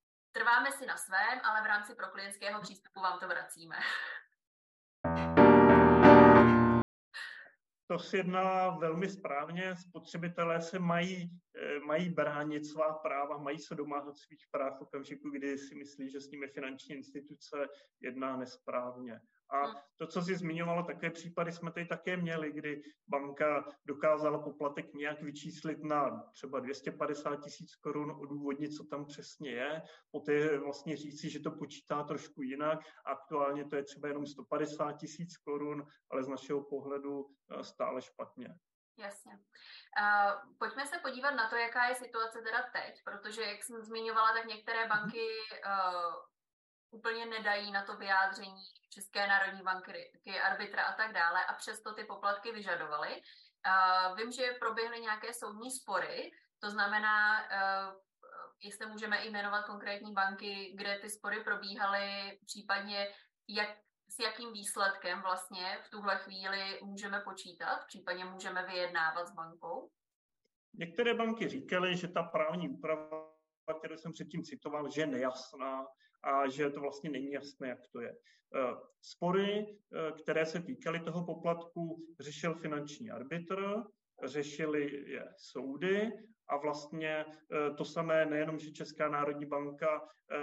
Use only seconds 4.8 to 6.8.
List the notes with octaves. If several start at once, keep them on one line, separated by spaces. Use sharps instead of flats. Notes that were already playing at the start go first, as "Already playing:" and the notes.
E2
B2 G3 A#3 D4
E2
B2 G3 A#3 D4
A#2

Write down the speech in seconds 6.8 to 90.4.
To si jednala velmi správně. Spotřebitelé se mají, mají bránit svá práva, mají se domáhat svých práv v okamžiku, kdy si myslí, že s nimi finanční instituce jedná nesprávně. A hmm. to, co jsi zmiňovala, také případy jsme tady také měli, kdy banka dokázala poplatek nějak vyčíslit na třeba 250 tisíc korun, odůvodnit, co tam přesně je, poté vlastně říci, že to počítá trošku jinak. Aktuálně to je třeba jenom 150 tisíc korun, ale z našeho pohledu eh, stále špatně. Jasně. Uh, pojďme se podívat na to, jaká je situace teda teď, protože, jak jsem zmiňovala, tak některé banky uh, úplně nedají na to vyjádření České národní banky, arbitra a tak dále a přesto ty poplatky vyžadovaly. Uh, vím, že proběhly nějaké soudní spory, to znamená, uh, jestli můžeme i jmenovat konkrétní banky, kde ty spory probíhaly, případně jak, s jakým výsledkem vlastně v tuhle chvíli můžeme počítat, případně můžeme vyjednávat s bankou? Některé banky říkaly, že ta právní úprava kterou jsem předtím citoval, že je nejasná a že to vlastně není jasné, jak to je. Eh, spory, eh, které se týkaly toho poplatku, řešil finanční arbitr, řešili je soudy a vlastně eh, to samé nejenom, že Česká národní banka